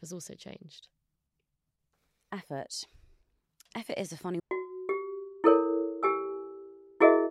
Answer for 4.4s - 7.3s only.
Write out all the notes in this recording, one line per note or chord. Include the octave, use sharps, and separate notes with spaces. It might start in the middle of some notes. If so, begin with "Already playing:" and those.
F#4
G4
E4 A4 A#4 C#5
G4 G#5 E6
E4 F#4 G#4 A#4 D#5 E5